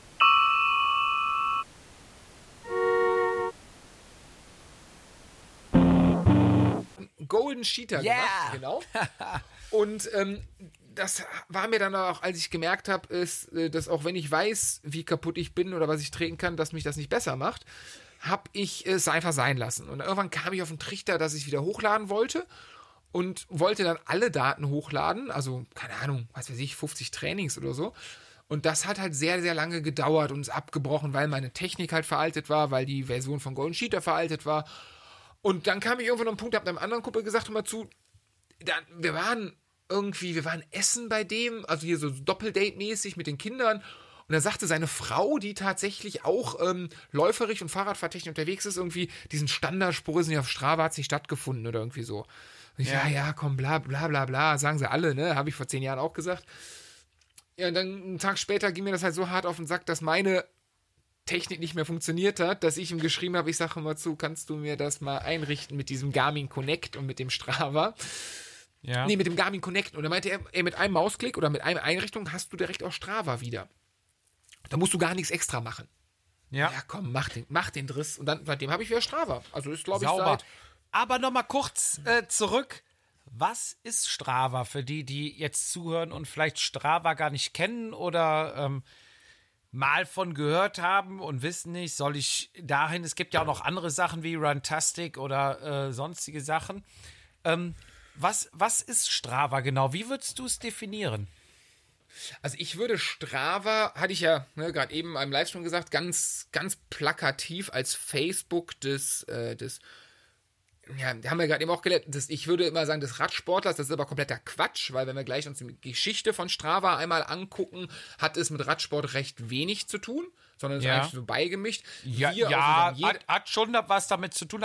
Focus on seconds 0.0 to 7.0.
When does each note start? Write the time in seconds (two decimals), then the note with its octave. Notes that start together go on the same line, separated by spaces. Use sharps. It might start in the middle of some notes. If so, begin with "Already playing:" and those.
0.20 C#6 D6 E6 D#7 E7 F#7
2.68 F#4 A#4
5.74 D#1 D2 F3 C4
6.26 F#2 A#2 F#3 D4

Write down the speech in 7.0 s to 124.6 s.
mit Golden, Golden Cheater Yeah. gemacht. Genau. Und ähm, das war mir dann auch, als ich gemerkt habe, ist, äh, dass auch wenn ich weiß, wie kaputt ich bin oder was ich treten kann, dass mich das nicht besser macht, habe ich es einfach sein lassen. Und irgendwann kam ich auf den Trichter, dass ich wieder hochladen wollte. und wollte dann alle Daten hochladen, also keine Ahnung, was weiß ich, 50 Trainings oder so. Und das hat halt sehr, sehr lange gedauert und ist abgebrochen, weil meine Technik halt veraltet war, weil die Version von Golden Cheater veraltet war. Und dann kam ich irgendwann an einen Punkt, hab einem anderen Kumpel gesagt, hör mal zu, dann, wir waren irgendwie, wir waren essen bei dem, also hier so Doppeldate-mäßig mit den Kindern. Und da sagte seine Frau, die tatsächlich auch ähm, läuferig und Fahrradfahrtechnisch unterwegs ist, irgendwie, diesen Standardspruch ist nicht auf Strava hat nicht stattgefunden oder irgendwie so. Und ich, ja. ja, ja, komm, bla, bla, bla, bla, sagen sie alle, ne? Habe ich vor zehn Jahren auch gesagt. Ja, und dann einen Tag später ging mir das halt so hart auf den Sack, dass meine Technik nicht mehr funktioniert hat, dass ich ihm geschrieben habe, ich sage mal zu, kannst du mir das mal einrichten mit diesem Garmin Connect und mit dem Strava? Ja. Nee, mit dem Garmin Connect. Und dann meinte er, ey, mit einem Mausklick oder mit einer Einrichtung hast du direkt auch Strava wieder. Da musst du gar nichts extra machen. Ja. Ja, komm, mach den, mach den Driss. Und dann, seitdem habe ich wieder Strava. Also ist, glaube ich, seit Aber nochmal kurz äh, zurück. Was ist Strava für die, die jetzt zuhören und vielleicht Strava gar nicht kennen oder ähm, mal von gehört haben und wissen nicht, soll ich dahin? Es gibt ja auch noch andere Sachen wie Runtastic oder äh, sonstige Sachen. Ähm, was, was ist Strava genau? Wie würdest du es definieren? Also ich würde Strava, hatte ich ja ne, gerade eben im Livestream gesagt, ganz, ganz plakativ als Facebook des, äh, des ja, haben wir gerade eben auch gelernt, das, ich würde immer sagen, des Radsportlers, das ist aber kompletter Quatsch, weil wenn wir gleich uns die Geschichte von Strava einmal angucken, hat es mit Radsport recht wenig zu tun, sondern es ja. ist eigentlich so beigemischt. Ja, Wir ja hat, hat, schon was damit zu tun.